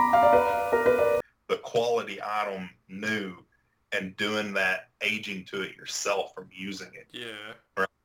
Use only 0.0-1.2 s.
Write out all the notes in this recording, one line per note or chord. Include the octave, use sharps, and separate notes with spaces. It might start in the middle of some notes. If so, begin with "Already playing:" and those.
Already playing: A#5 B5 D6
F5
D5
B4
A#4
B4
D5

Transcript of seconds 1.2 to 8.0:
the quality item new, and doing that aging to it yourself from using it. Yeah.